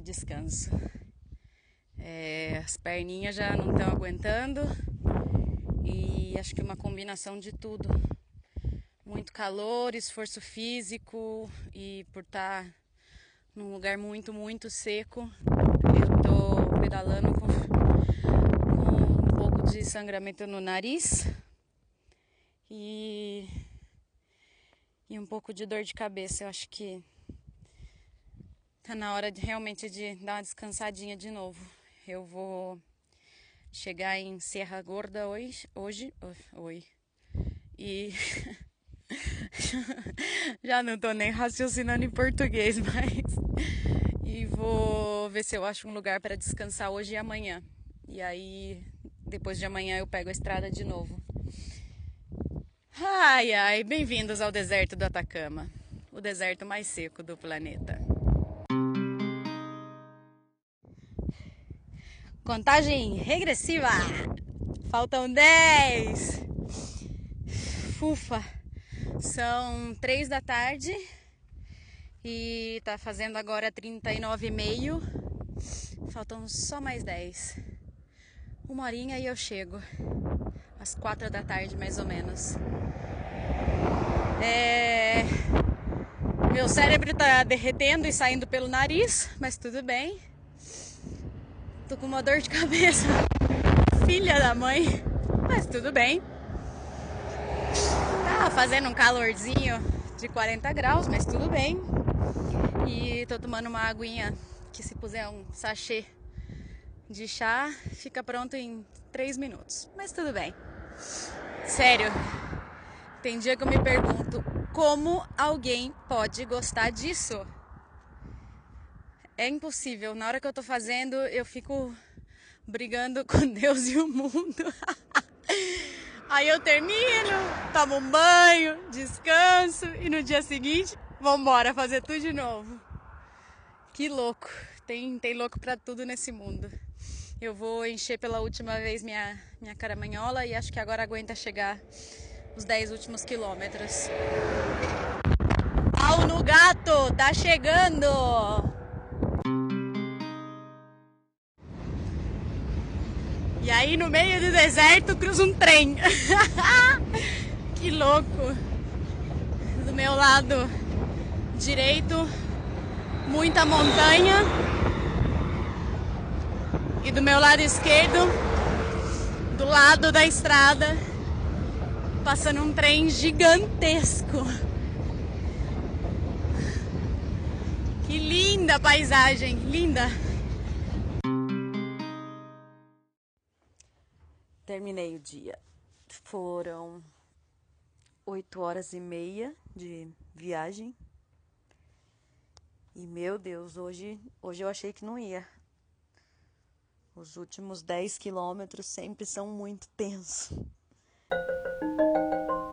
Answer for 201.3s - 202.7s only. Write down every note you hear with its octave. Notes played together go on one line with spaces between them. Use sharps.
C5 F5
C5
C5
D#4
D#4 D#5
C5 G5
C5 G5
C5 C6